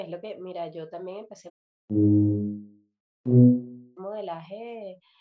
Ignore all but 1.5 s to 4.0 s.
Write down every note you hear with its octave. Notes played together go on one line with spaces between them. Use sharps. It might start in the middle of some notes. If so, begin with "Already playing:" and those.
G#2
B2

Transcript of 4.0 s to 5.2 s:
modelaje